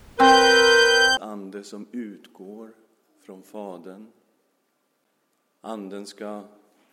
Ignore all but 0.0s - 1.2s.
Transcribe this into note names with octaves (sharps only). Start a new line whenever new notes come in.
C4 A#4 B4 G6